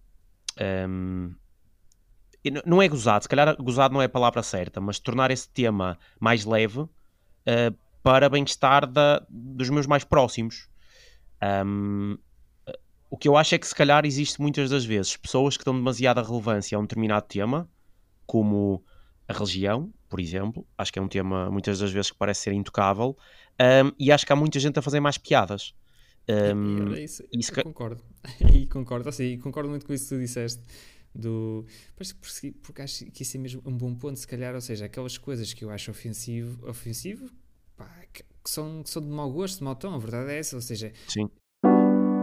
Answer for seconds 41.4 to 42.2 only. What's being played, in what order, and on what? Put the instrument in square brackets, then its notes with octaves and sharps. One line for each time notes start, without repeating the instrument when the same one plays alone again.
[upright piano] G3 B3 D4 F#4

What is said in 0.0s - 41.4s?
Um, não é gozado, se calhar gozado não é a palavra certa, mas tornar esse tema mais leve uh, para bem-estar dos meus mais próximos. Um, o que eu acho é que se calhar existe muitas das vezes pessoas que dão demasiada relevância a um determinado tema, como a religião, por exemplo, acho que é um tema muitas das vezes que parece ser intocável, um, e acho que há muita gente a fazer mais piadas. Um, isso, isso eu concordo, e concordo, assim, concordo muito com isso que tu disseste. Do, porque, porque acho que isso é mesmo um bom ponto, se calhar, ou seja, aquelas coisas que eu acho ofensivo, ofensivo pá, que, que, são, que são de mau gosto, de mau tom, a verdade é essa. Ou seja, Sim.